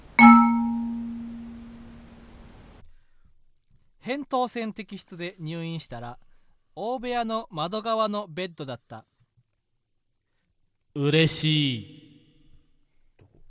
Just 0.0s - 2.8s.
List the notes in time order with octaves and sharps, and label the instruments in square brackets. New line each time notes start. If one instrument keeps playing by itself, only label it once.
[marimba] A#3 G#5 E6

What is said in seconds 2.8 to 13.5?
扁桃腺摘出で入院したら大部屋の窓側のベッドだった。嬉しい。